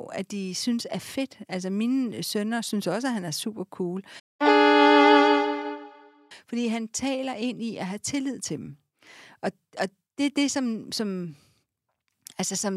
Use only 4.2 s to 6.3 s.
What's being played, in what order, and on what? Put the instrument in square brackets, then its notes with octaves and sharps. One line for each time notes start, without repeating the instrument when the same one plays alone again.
[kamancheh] D4 G#4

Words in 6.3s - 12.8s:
fordi han taler ind i at have tillid til dem. Og, og det er det, som, som, altså, som